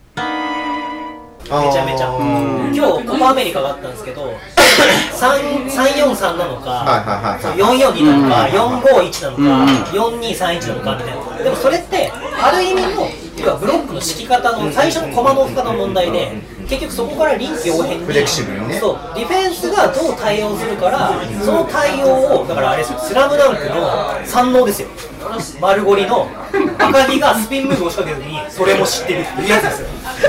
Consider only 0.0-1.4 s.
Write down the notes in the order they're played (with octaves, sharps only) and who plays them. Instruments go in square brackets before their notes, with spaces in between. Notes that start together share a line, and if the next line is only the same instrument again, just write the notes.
[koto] A#3 B3 [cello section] D4 D#4 [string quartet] B5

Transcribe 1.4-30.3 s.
めちゃめちゃ。今日コパアメリカがあったんですけど3 343なのか、はいはいはい442なのか、451なのか、4231なのかみたいな。でもそれってある意味の要はブロックの敷き方の最初の駒の置き方の問題で結局そこから臨機応変にフレキシブルにね。そう。ディフェンスがどう対応するからその対応をだからあれですよスラムダンクの三能ですよ。丸ゴリの赤木がスピンムーブを仕掛ける時にそれも知ってるっていうやつですよ。